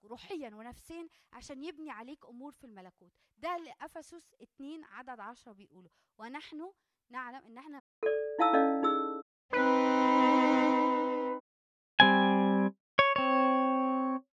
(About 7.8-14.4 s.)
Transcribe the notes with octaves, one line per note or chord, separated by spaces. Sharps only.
A4 D5
D#4 E4 F5 A5 E6
C#4 A4 D5 D#5 F5
D#4 G#4 E6
C4 D#4 B4
G3 C4 G#5
C#5
C4 C#5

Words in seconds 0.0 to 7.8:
روحيا ونفسيا عشان يبني عليك أمور في الملكوت. ده اللي أفسس 2 عدد 10 بيقوله ونحن نعلم إن إحنا